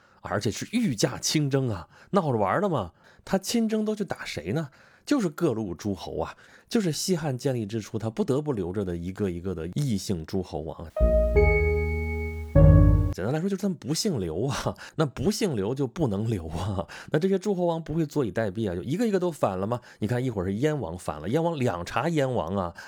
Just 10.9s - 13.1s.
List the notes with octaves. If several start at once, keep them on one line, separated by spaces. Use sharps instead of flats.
A#1 D#5
D#2 G#4 C#7
G#1 F2 G#2 D#3 D4 C#5